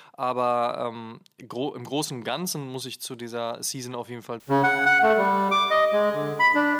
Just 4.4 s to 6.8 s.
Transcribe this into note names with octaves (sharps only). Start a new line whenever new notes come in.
C#3
F#5
F#5
A3
G3
D6
D#5
G#3
D3
B5
D4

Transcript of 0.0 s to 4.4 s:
Aber ähm, gro im Großen und Ganzen muss ich zu dieser Season auf jeden Fall